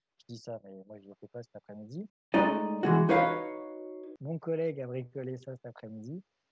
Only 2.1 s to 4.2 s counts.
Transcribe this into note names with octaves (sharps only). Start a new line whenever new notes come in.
G#3 A3 D#4 D5 D#5
E3 G#3 F#4
D#4 F#4 B4 C#5 D#5 F5